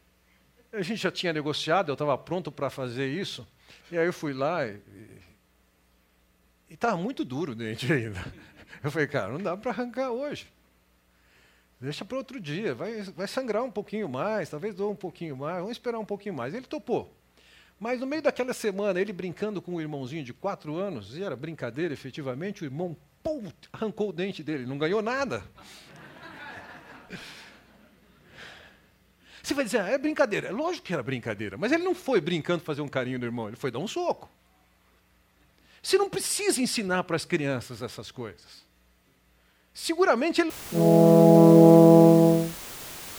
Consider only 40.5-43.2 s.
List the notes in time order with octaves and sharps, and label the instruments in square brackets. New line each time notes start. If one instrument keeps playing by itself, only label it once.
[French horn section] E3 G#3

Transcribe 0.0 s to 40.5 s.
a gente já tinha negociado, eu estava pronto para fazer isso. E aí eu fui lá e estava muito duro o dente ainda. Eu falei, cara, não dá para arrancar hoje. Deixa para outro dia, vai, vai sangrar um pouquinho mais, talvez doa um pouquinho mais, vamos esperar um pouquinho mais. Ele topou. Mas no meio daquela semana, ele brincando com o irmãozinho de quatro anos, e era brincadeira efetivamente, o irmão pum, arrancou o dente dele, não ganhou nada. Você vai dizer, ah, é brincadeira. É lógico que era brincadeira, mas ele não foi brincando fazer um carinho no irmão, ele foi dar um soco. Você não precisa ensinar para as crianças essas coisas. Seguramente ele